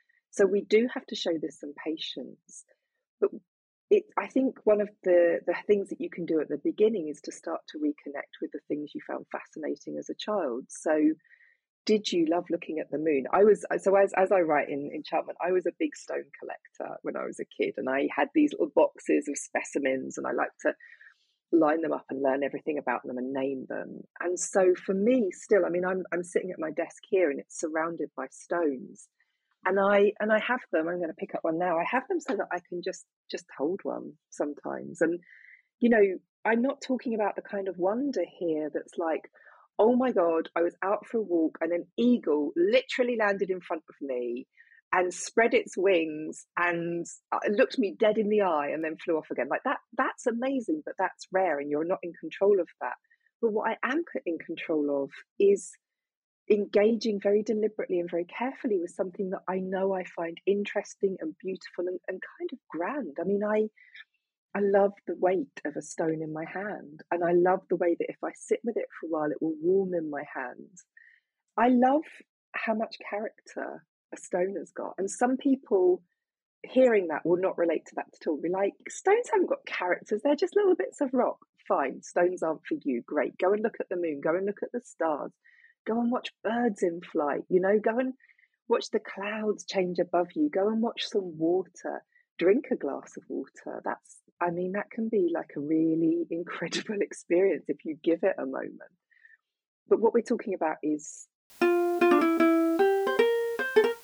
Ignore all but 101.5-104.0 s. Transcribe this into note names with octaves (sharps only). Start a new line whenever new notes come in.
F4
F4
D4
E4
E4
G4
C5
A#4
C5
A4
A#4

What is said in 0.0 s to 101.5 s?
So we do have to show this some patience. But it, I think one of the, the things that you can do at the beginning is to start to reconnect with the things you found fascinating as a child. So, did you love looking at the moon? I was so as as I write in Enchantment, I was a big stone collector when I was a kid, and I had these little boxes of specimens, and I liked to line them up and learn everything about them and name them. And so for me, still, I mean, I'm I'm sitting at my desk here, and it's surrounded by stones, and I and I have them. I'm going to pick up one now. I have them so that I can just just hold one sometimes, and you know, I'm not talking about the kind of wonder here that's like oh my God, I was out for a walk and an eagle literally landed in front of me and spread its wings and uh, looked me dead in the eye and then flew off again. Like that, that's amazing, but that's rare and you're not in control of that. But what I am in control of is engaging very deliberately and very carefully with something that I know I find interesting and beautiful and, and kind of grand. I mean, I I love the weight of a stone in my hand. And I love the way that if I sit with it for a while, it will warm in my hand. I love how much character a stone has got. And some people hearing that will not relate to that at all. Be like, stones haven't got characters, they're just little bits of rock. Fine, stones aren't for you. Great. Go and look at the moon, go and look at the stars, go and watch birds in flight, you know, go and watch the clouds change above you, go and watch some water drink a glass of water. That's, I mean, that can be like a really incredible experience if you give it a moment. But what we're talking about is